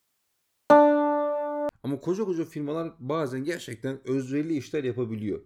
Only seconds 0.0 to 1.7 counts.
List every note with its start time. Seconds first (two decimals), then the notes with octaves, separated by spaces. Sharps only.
0.70 D4